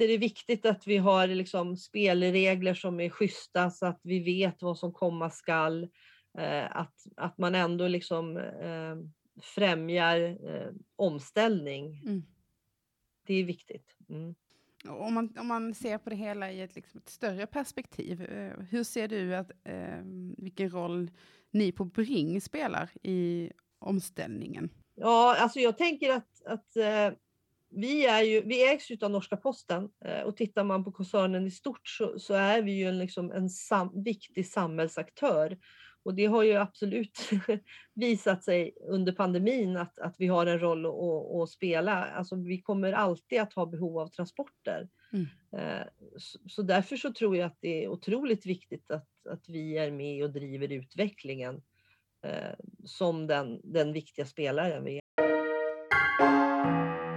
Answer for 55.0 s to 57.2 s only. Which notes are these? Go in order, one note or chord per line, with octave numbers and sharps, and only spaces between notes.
D#4 A#4
C#6 F6 G6 G#6 B6 C7
C#4 G#4 F5 A5 C6
E2